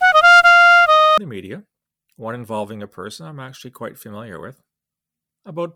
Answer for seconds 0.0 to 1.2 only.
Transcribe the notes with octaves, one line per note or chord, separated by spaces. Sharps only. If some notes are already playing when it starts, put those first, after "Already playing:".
F#5
D#5
F5
F5
D#5